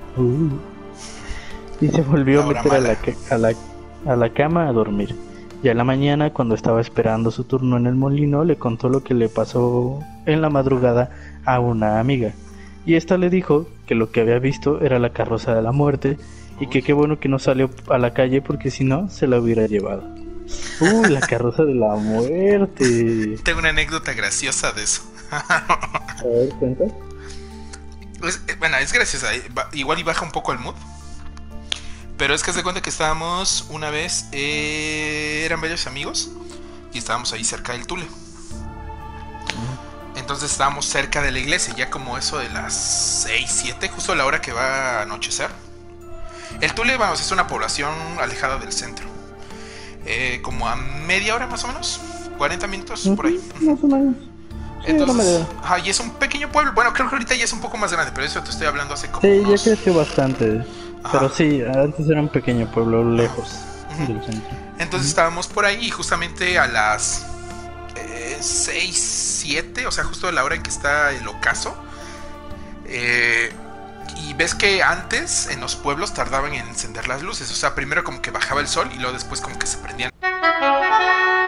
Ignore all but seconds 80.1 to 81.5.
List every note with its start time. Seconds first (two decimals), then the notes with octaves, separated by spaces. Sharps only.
80.23 F#4
80.42 E4
80.61 C#4
80.81 F#4
80.90 A4
80.99 F#4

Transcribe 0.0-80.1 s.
Uh. Y se volvió a meter a la, a, la, a la cama a dormir. Y a la mañana, cuando estaba esperando su turno en el molino, le contó lo que le pasó en la madrugada a una amiga. Y esta le dijo que lo que había visto era la carroza de la muerte y que qué bueno que no salió a la calle porque si no se la hubiera llevado. Uy, la carroza de la muerte. Tengo una anécdota graciosa de eso. a ver, cuenta. Pues, eh, bueno, es graciosa. Eh, igual y baja un poco el mood. Pero es que se cuenta que estábamos una vez. Eh, eran varios amigos. Y estábamos ahí cerca del Tule. Entonces estábamos cerca de la iglesia, ya como eso de las 6, 7, justo a la hora que va a anochecer. El Tule, vamos, es una población alejada del centro. Eh, como a media hora más o menos, 40 minutos por ahí. Más o menos. Entonces, y es un pequeño pueblo. Bueno, creo que ahorita ya es un poco más grande, pero eso te estoy hablando hace como. Sí, ya creció bastante. Pero sí, antes era un pequeño pueblo lejos del centro. Entonces estábamos por ahí y justamente a las 6, eh, 7, o sea, justo a la hora en que está el ocaso. Eh, y ves que antes en los pueblos tardaban en encender las luces. O sea, primero como que bajaba el sol y luego después como que se prendían